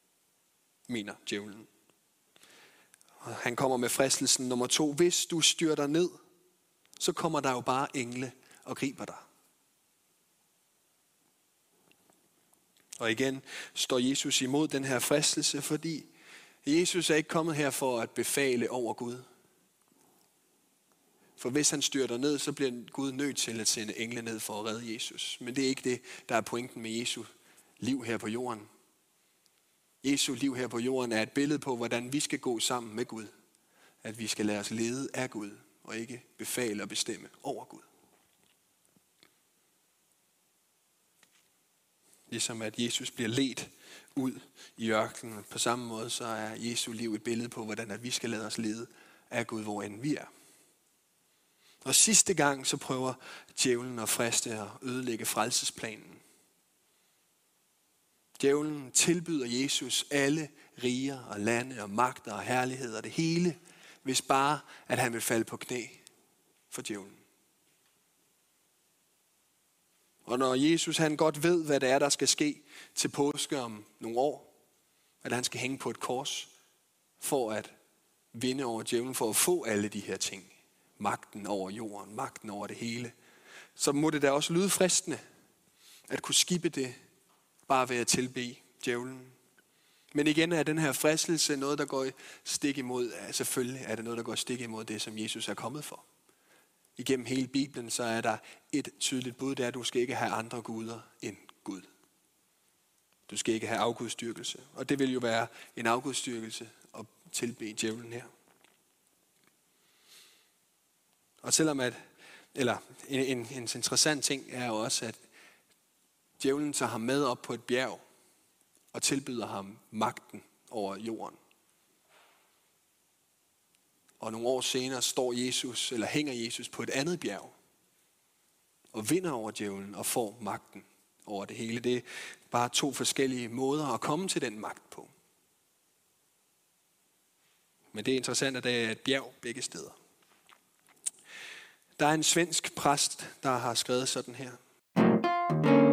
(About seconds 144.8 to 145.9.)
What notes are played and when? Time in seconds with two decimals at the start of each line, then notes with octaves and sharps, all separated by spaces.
144.96 F2 A2 C3 E3 F#3 A#3
145.24 F4
145.50 D#2
145.64 D3 A#3 C#4